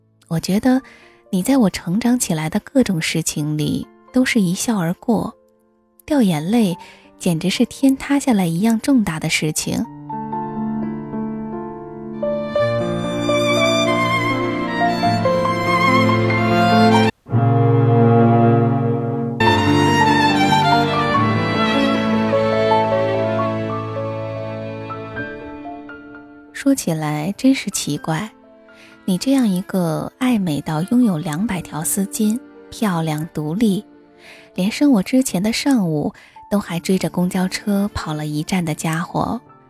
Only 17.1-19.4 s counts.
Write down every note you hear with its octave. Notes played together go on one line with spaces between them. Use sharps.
A#2 C#3 A#3